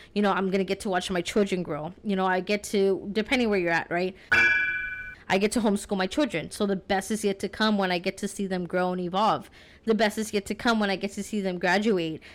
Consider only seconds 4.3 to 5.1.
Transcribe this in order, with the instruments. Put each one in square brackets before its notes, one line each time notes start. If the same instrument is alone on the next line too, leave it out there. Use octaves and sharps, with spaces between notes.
[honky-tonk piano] F#6 G#6 D7 E7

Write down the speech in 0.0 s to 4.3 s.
You know, I'm gonna get to watch my children grow. You know, I get to, depending where you're at, right?